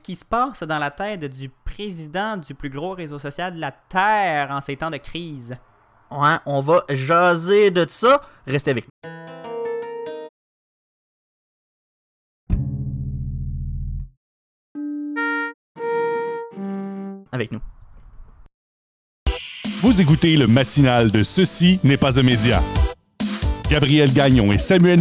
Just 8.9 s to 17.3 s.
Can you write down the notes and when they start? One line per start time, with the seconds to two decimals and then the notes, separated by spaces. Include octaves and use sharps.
9.03 E3
9.27 C4
9.44 A#3
9.65 A4
9.82 A#4
10.06 D#4
12.50 E1 C#3
14.75 D4
15.17 A#4
15.79 A#4
16.54 G3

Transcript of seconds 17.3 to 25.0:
avec nous. Vous écoutez le matinal de Ceci n'est pas un média. Gabriel Gagnon et Samuel